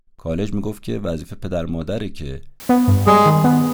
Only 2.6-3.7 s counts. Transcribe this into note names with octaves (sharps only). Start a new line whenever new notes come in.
B3
G2
G3 G#3 G#4
D#3
B3